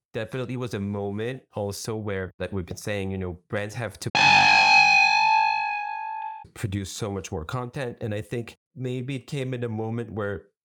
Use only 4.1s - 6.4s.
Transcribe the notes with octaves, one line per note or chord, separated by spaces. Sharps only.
G#5 A5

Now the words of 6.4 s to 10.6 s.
produce so much more content. And I think maybe it came in a moment where